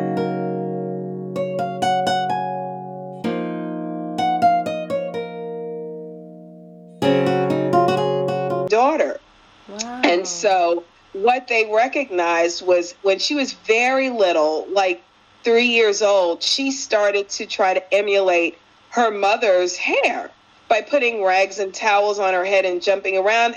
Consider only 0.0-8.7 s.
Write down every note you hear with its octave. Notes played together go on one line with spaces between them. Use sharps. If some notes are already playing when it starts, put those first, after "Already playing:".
Already playing: C#3 F#3 A#3 D#4
A#4
C#5
F5
F#5
F#5
G#5
F3 A#3 D#4
F#5
F5
D#5
C#5
A#4
C#3 F#3 C4 G#4
F#4
D#4
F4
F#4
G#4
F#4
F4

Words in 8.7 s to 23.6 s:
daughter. Wow. And so what they recognized was when she was very little, like three years old, she started to try to emulate her mother's hair by putting rags and towels on her head and jumping around.